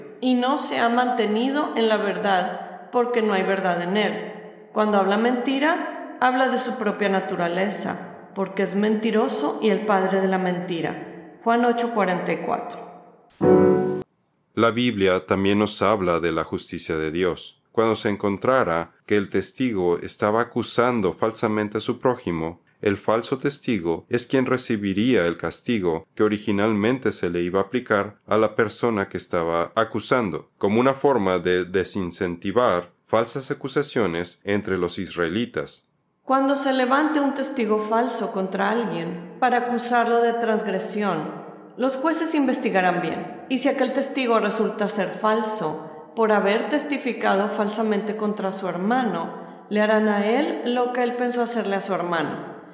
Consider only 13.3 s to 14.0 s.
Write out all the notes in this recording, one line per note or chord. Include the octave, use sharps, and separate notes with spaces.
G2 D3 F#3 B3 F#4